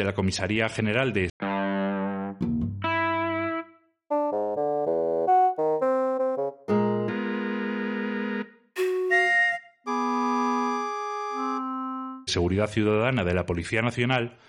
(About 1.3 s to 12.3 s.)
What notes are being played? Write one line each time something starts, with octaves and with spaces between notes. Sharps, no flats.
G2
F#1 D#2
G2
E4
D4
G#2
D3
E2
F#4
D#3
C4
C4
C#3
A#2 G#3 A#3
G#3 B3 F4 A#4
F#4
F5 A#6
B3 G#4 D6
C4